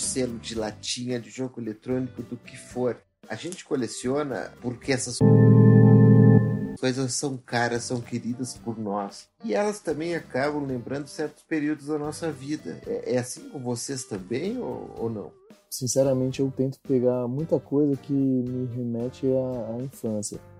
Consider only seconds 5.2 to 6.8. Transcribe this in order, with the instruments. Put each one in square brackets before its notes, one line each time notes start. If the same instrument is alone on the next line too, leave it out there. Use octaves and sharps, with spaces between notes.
[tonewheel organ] A#2 D#3 G3 G#3 C4 A4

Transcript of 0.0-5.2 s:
selo, de latinha, de jogo eletrônico, do que for. A gente coleciona porque essas